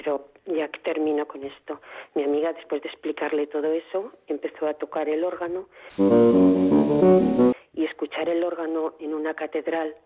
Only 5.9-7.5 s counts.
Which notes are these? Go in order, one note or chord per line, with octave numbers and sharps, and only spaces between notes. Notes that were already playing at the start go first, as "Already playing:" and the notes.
G2
A#2
F#2
F#2
D2
D3
F#3
D1
B2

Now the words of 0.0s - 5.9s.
Pero ya que termino con esto, mi amiga, después de explicarle todo eso, empezó a tocar el órgano